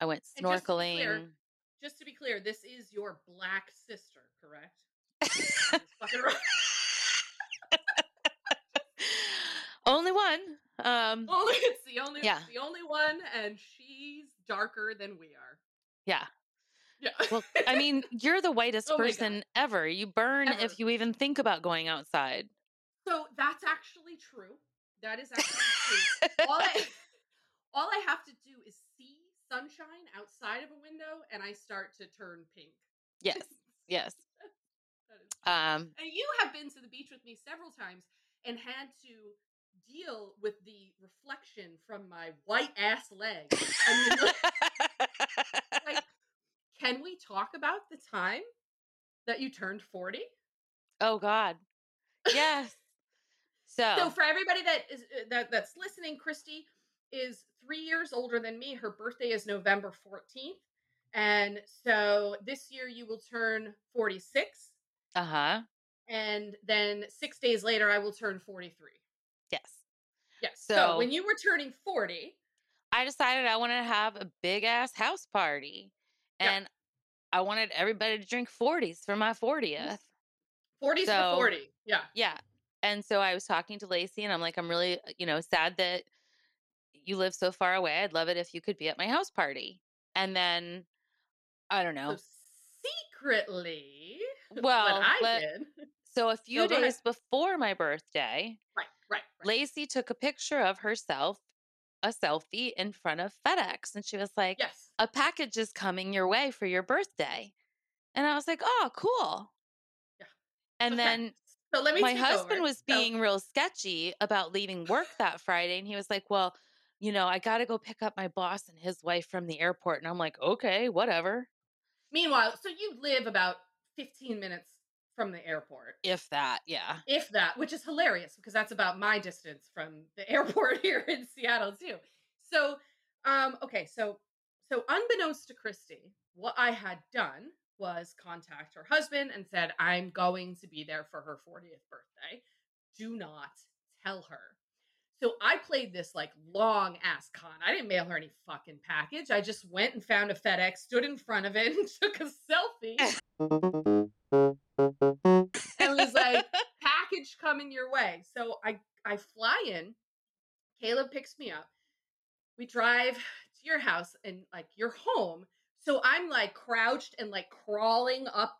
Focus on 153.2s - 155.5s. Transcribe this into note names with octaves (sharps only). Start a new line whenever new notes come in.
D#3
D#3
F#3
D#3
G#2
C#3
C#3
C#3
F#3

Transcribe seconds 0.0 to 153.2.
I went And just to snorkeling. clear- Just to be clear, this is your black sister, correct? Just fucking right. Only one. Um, Only it's the only Yeah. it's the only one, and she's darker than we are. yeah. Yeah. Well, I mean, you're the whitest Oh person ever. You burn Ever. if you even think about going outside. so that's actually true. That is actually true. all I all I have to do is see sunshine outside of a window, and I start to turn pink. Yes. Yes. Um, And you have been to the beach with me several times and had to deal with the reflection from my white ass leg. I mean, like, can we talk about the time that you turned 40? oh God. Yes. So, So for everybody that is uh, that that's listening, Christy is 3 years older than me. Her birthday is November 14th. And so this year you will turn 46 uh huh. and then 6 days later I will turn 43. Yes. Yes. So, So- when you were turning 40, I decided I wanted to have a big ass house party. And I wanted everybody to drink 40s for my 40th. 40s So- for 40. Yeah. Yeah. And so I was talking to Lacey and I'm like, I'm really, uh, you know, sad that you live so far away. I'd love it if you could be at my house party. And then I don't know. So secretly, Well, I did. so a few days before my birthday, Right, right, right. Lacey took a picture of herself, a selfie in front of FedEx. And she was like, Yes. a package is coming your way for your birthday. And I was like, oh, cool. Yeah. And Okay. then So let me my husband over. was So- being real sketchy about leaving work that Friday. And he was like, well, you know, I got to go pick up my boss and his wife from the airport. And I'm like, okay, whatever. meanwhile, so you live about 15 minutes from the airport. If that, yeah. If that, which is hilarious because that's about my distance from the airport here in Seattle too. So, um, okay, so so unbeknownst to Christy, what I had done was contact her husband and said, I'm going to be there for her 40th birthday. Do not tell her. So I played this like long ass con. I didn't mail her any fucking package. I just went and found a FedEx, stood in front of it, and took a selfie